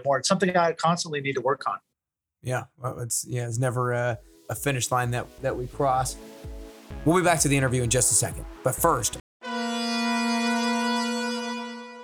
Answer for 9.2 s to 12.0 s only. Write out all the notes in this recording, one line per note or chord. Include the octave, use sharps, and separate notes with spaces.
A#3 B4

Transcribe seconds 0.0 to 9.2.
more. It's something I constantly need to work on. Yeah, well, it's yeah, it's never a, a finish line that that we cross. We'll be back to the interview in just a second. But first,